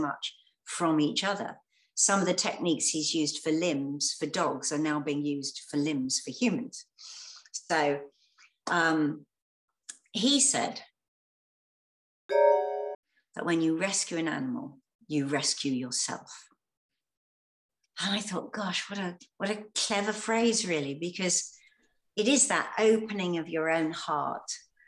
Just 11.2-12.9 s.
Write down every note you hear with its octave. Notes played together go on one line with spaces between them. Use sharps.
G4 G#4 C#5 D5 E5 A#5
F#5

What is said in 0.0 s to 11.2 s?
much from each other. Some of the techniques he's used for limbs for dogs are now being used for limbs for humans. So um, he said